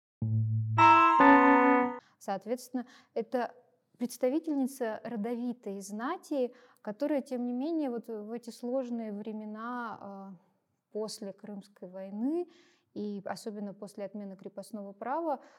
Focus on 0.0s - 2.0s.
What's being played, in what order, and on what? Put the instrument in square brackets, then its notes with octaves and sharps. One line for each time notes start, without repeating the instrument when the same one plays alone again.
[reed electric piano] A2
[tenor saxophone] E4 [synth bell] A#5 C6
[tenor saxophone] B3 [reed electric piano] C#4 A5 A6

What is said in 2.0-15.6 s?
Соответственно, это представительница родовитой знати, которая, тем не менее, вот в эти сложные времена а, после Крымской войны и особенно после отмены крепостного права